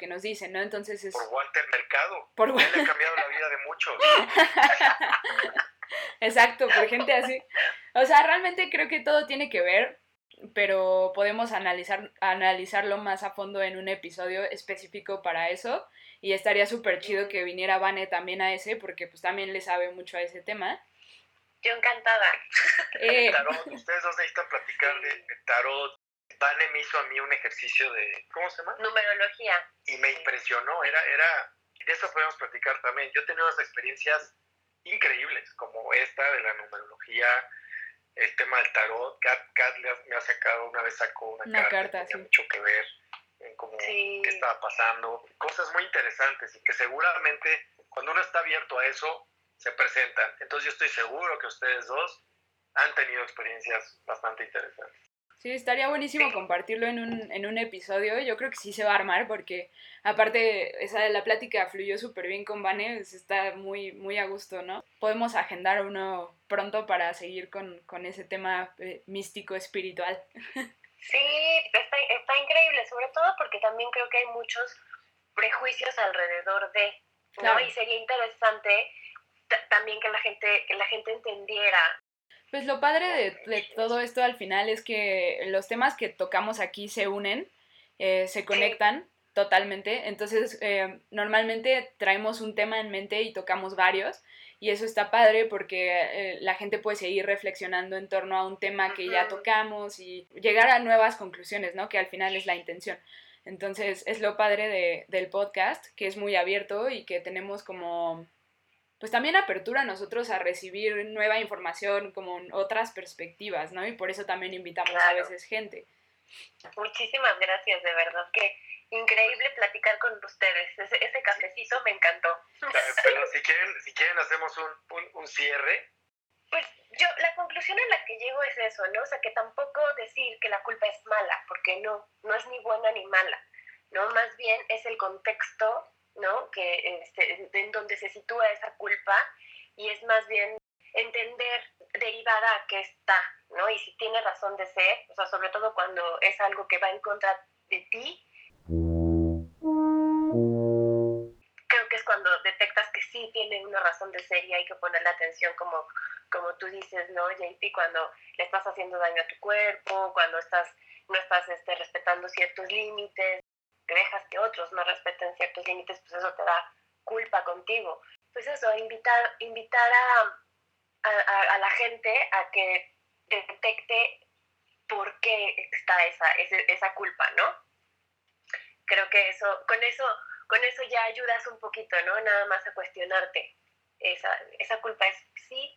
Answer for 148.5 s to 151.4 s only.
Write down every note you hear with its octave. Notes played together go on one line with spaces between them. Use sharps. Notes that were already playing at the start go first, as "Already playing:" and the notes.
E2
D#4
A#2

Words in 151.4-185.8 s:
creo que es cuando detectas que sí tiene una razón de ser y hay que ponerle atención como, como tú dices, ¿no, JP? Cuando le estás haciendo daño a tu cuerpo, cuando estás, no estás este, respetando ciertos límites, que dejas que otros no respeten ciertos límites, pues eso te da culpa contigo pues eso, invitar, invitar a, a, la gente a que detecte por qué está esa, esa, culpa, ¿no? Creo que eso, con eso, con eso ya ayudas un poquito, ¿no? Nada más a cuestionarte. Esa, esa culpa es sí,